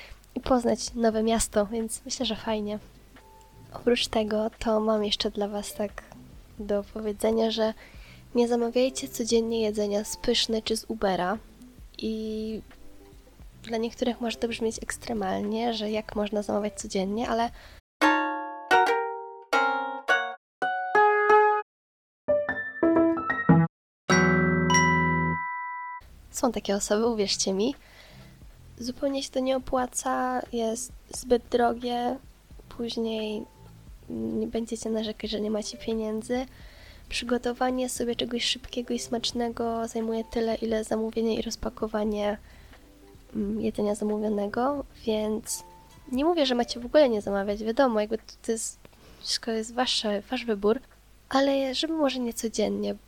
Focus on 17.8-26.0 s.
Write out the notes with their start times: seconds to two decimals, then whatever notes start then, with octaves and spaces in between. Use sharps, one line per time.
18.01 D#4 F4 C#5 A5
18.71 F#4 A#4 A#5
18.86 G4 A#4
19.53 C4 C#4 A#4
20.08 A#3 C#5 F#5
20.62 F#5
20.95 G#4
21.29 G#4
22.28 D5
22.49 A6
22.83 E4
22.96 E4
23.17 E6
23.30 A#6
23.49 E3
24.10 E2 F#3 E6 G6 B6
24.70 B5 B6